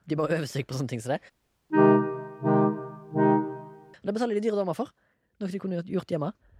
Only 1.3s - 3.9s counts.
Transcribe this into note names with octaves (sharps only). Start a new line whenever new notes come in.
C3 D#3 G#3 D#4 G4
C3 D#3 G#3 D#4 G4
C3 D#3 G#3 D#4 G4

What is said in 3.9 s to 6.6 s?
Og det betaler de dyre damer for. Noe de kunne gjort- hjemme.